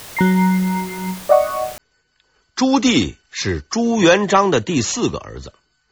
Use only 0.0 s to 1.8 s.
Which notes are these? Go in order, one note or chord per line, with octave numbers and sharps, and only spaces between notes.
F#3 A#5 C7
D5 D#5 F#5 C#6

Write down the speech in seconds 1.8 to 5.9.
朱棣是朱元璋的第四个儿子。